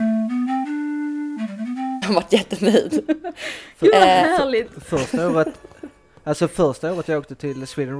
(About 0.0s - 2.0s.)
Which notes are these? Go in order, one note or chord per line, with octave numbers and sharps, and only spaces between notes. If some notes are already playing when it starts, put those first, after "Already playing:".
Already playing: A3
B3
C4
D4
A3
G3
A3
B3
C4